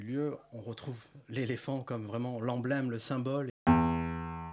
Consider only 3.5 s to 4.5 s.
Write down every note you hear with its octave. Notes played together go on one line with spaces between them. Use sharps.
E2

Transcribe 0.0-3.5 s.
lieu, on retrouve l'éléphant comme vraiment l'emblème, le symbole,